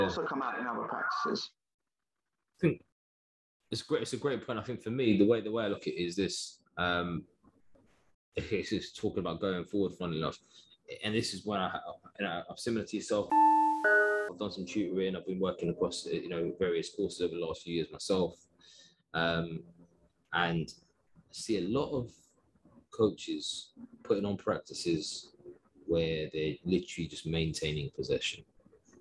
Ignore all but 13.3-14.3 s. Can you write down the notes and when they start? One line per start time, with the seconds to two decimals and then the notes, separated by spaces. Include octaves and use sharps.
13.31 D#4 A5
13.84 G#4 D#5 F#6 G#6